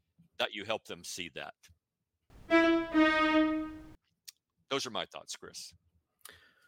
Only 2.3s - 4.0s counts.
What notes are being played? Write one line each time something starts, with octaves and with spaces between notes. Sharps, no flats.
E4
D#4